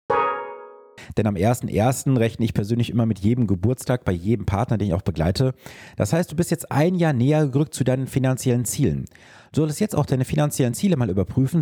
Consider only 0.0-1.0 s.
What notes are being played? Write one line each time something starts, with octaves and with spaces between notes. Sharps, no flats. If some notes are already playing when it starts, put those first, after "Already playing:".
G#4 A#4 B4 C#5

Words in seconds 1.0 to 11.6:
Denn am 1.1. rechne ich persönlich immer mit jedem Geburtstag bei jedem Partner, den ich auch begleite. Das heißt, du bist jetzt ein Jahr näher gerückt zu deinen finanziellen Zielen. Du solltest jetzt auch deine finanziellen Ziele mal überprüfen.